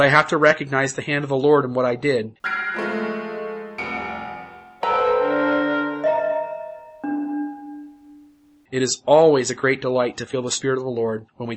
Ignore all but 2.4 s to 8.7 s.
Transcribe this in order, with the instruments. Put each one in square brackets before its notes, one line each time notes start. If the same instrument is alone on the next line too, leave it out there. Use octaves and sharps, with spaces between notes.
[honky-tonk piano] F6 F#6 G#6 A#6 C7 D7
F3 G#3 A3
F1 C2 C#7 D7
[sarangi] A4 [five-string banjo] B4 G5 A#5 [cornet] C5 [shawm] E5
[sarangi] D3 [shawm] A#4
[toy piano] D#5 E5 A#5
D4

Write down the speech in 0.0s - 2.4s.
I have to recognize the hand of the Lord in what I did.